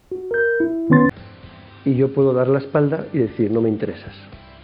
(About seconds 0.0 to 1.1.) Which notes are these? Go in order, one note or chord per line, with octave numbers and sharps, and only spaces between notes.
F#4
A#4 G6
E4
D#3 B3 C#4 B4 C6 A6